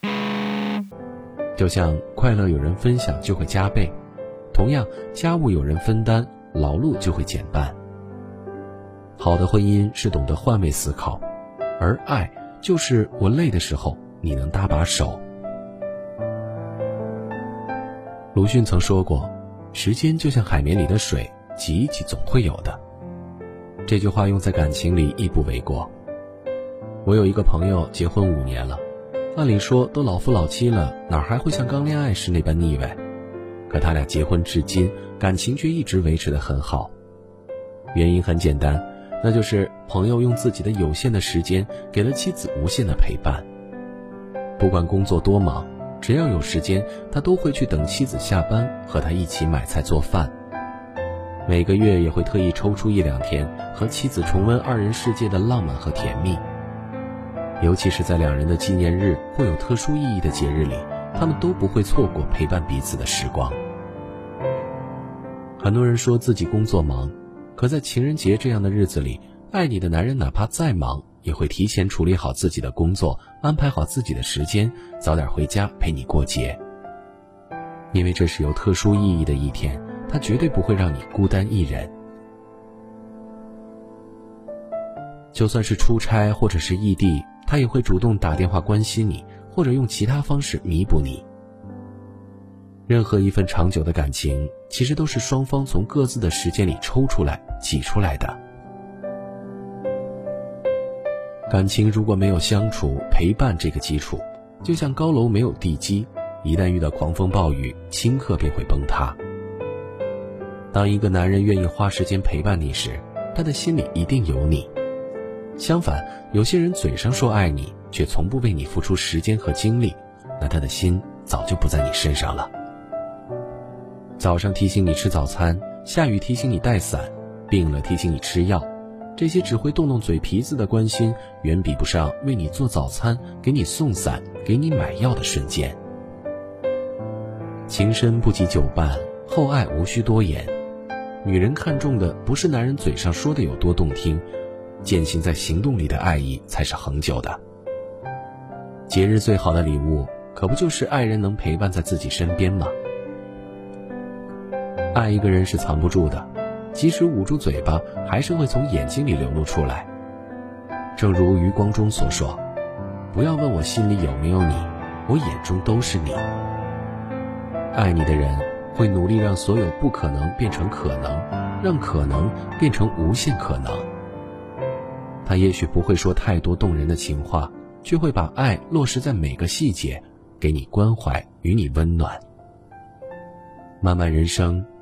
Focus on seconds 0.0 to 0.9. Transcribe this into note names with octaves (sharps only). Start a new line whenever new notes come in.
G#3 B4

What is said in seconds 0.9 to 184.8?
就像快乐有人分享就会加倍，同样家务有人分担，劳碌就会减半。好的婚姻是懂得换位思考，而爱就是我累的时候你能搭把手。鲁迅曾说过：“时间就像海绵里的水，挤一挤总会有的。”这句话用在感情里亦不为过。我有一个朋友结婚五年了，按理说都老夫老妻了，哪还会像刚恋爱时那般腻歪？可他俩结婚至今，感情却一直维持得很好。原因很简单。那就是朋友用自己的有限的时间给了妻子无限的陪伴。不管工作多忙，只要有时间，他都会去等妻子下班，和她一起买菜做饭。每个月也会特意抽出一两天，和妻子重温二人世界的浪漫和甜蜜。尤其是在两人的纪念日或有特殊意义的节日里，他们都不会错过陪伴彼此的时光。很多人说自己工作忙。可在情人节这样的日子里，爱你的男人哪怕再忙，也会提前处理好自己的工作，安排好自己的时间，早点回家陪你过节。因为这是有特殊意义的一天，他绝对不会让你孤单一人。就算是出差或者是异地，他也会主动打电话关心你，或者用其他方式弥补你。任何一份长久的感情，其实都是双方从各自的时间里抽出来、挤出来的。感情如果没有相处、陪伴这个基础，就像高楼没有地基，一旦遇到狂风暴雨，顷刻便会崩塌。当一个男人愿意花时间陪伴你时，他的心里一定有你。相反，有些人嘴上说爱你，却从不为你付出时间和精力，那他的心早就不在你身上了。早上提醒你吃早餐，下雨提醒你带伞，病了提醒你吃药，这些只会动动嘴皮子的关心，远比不上为你做早餐、给你送伞、给你买药的瞬间。情深不及久伴，厚爱无需多言。女人看重的不是男人嘴上说的有多动听，践行在行动里的爱意才是恒久的。节日最好的礼物，可不就是爱人能陪伴在自己身边吗？爱一个人是藏不住的，即使捂住嘴巴，还是会从眼睛里流露出来。正如余光中所说：“不要问我心里有没有你，我眼中都是你。”爱你的人会努力让所有不可能变成可能，让可能变成无限可能。他也许不会说太多动人的情话，却会把爱落实在每个细节，给你关怀，与你温暖。漫漫人生。